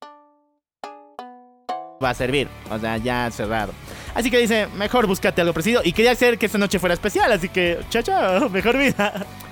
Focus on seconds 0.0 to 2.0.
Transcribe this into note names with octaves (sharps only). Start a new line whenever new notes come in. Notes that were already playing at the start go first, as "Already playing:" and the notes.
D4
D4 G#4
B3
E3 C5 F#5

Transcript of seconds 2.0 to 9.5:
va a servir. O sea, ya cerrado. Así que dice, mejor búscate algo parecido. Y quería hacer que esta noche fuera especial, así que, chao, chao, mejor vida.